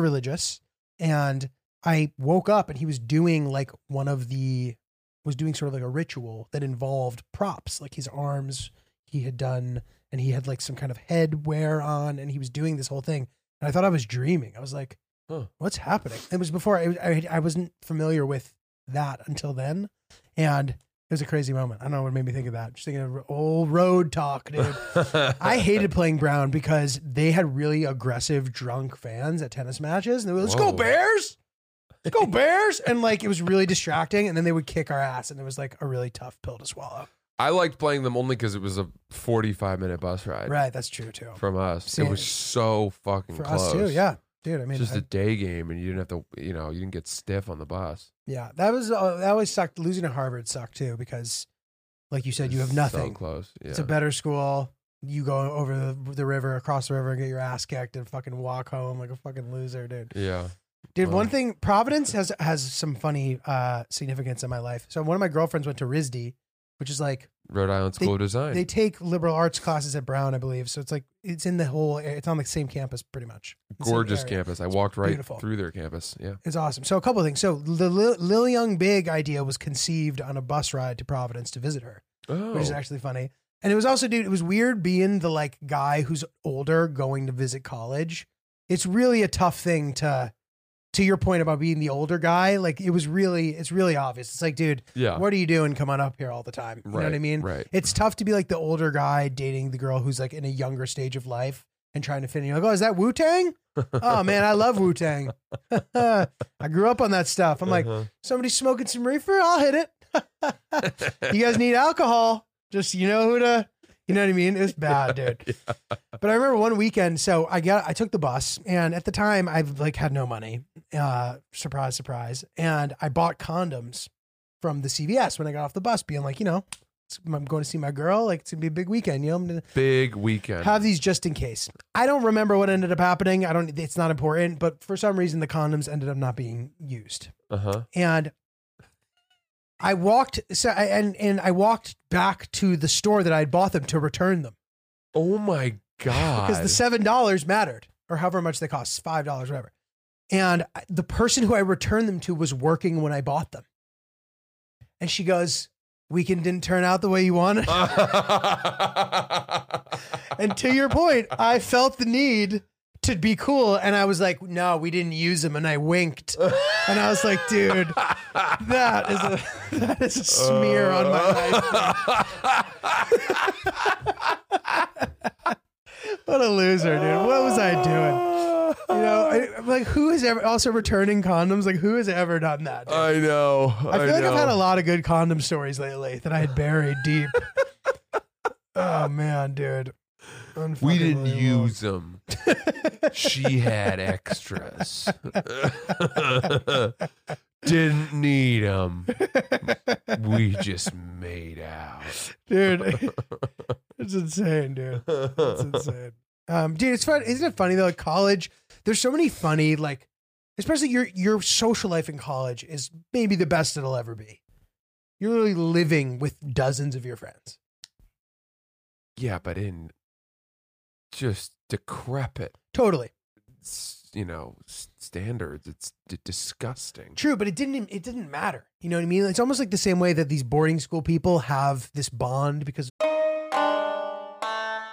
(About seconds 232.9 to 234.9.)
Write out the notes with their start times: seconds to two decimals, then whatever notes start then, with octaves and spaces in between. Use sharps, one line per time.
233.00 D#4 D#5
233.52 G3 G#3 D4
234.42 A3